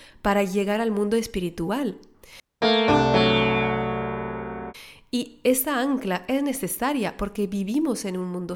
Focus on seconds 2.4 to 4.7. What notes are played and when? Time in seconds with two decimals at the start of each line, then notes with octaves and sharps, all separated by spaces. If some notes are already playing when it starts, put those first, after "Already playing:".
2.62 A3 A#3
2.88 C2 D4
3.13 F#3 A3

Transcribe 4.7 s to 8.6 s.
Y esa ancla es necesaria porque vivimos en un mundo